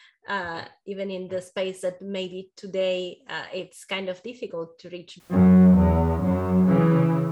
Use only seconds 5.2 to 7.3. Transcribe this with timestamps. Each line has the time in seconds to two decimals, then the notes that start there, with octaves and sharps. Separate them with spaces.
5.32 F#2
5.77 E2
6.22 F#2
6.67 C#3 E3